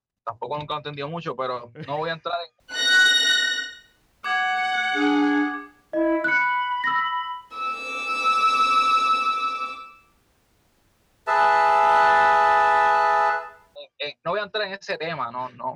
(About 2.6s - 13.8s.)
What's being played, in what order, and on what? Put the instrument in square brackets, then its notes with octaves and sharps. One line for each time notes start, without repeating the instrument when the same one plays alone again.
[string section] F#6 A#6
[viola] F#5 [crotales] D6 G#6
[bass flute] D4 [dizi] G#4
[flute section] E4 [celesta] D#5
[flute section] B5 [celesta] F#6 C#7
[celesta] E6 A#6
[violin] D6 E6
[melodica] G#4 B4 E5 A5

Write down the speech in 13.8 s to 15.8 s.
en, no voy a entrar en ese tema, no, no.